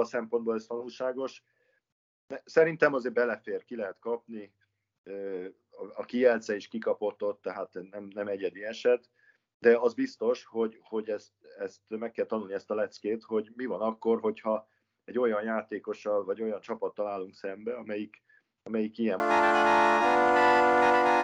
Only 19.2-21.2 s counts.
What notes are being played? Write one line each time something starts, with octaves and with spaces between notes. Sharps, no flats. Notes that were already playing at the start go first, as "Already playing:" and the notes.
Already playing: A3 D4 F4
G#5 A#5
G5 A5
F#5 G#5
G#5 A#5
B3 D4 F4
A5 B5
G#5 A#5
A5 B5
G#5 A#5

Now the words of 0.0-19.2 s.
szempontból ez tanulságos. Szerintem azért belefér, ki lehet kapni, a Kielce is kikapott ott, tehát nem, nem egyedi eset, de az biztos, hogy, hogy ezt, ezt meg kell tanulni ezt a leckét, hogy mi van akkor, hogyha egy olyan játékossal vagy olyan csapattal állunk szembe, amelyik, amelyik ilyen